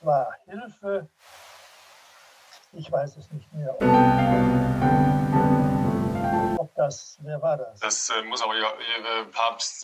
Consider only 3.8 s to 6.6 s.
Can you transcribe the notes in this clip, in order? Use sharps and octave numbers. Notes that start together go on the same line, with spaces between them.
C2 B2 B3 A4
A5
G5
F5
C2 B2 B3
F2 D3 G3 B3 G5
F2 D3 G3 B3 A5
G2 F3 A3
F5
G5
F3 A3 A5